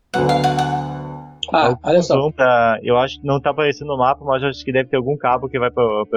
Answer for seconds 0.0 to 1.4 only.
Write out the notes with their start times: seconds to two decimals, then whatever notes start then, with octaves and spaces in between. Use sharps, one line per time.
0.14 D2 D3 F#3 B3 F#5
0.29 F5
0.44 F#5
0.59 F#5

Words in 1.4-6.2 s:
Ah, Alguns olha só. pra, eu acho que não tá aparecendo no mapa, mas eu acho que deve ter algum cabo que vai pra,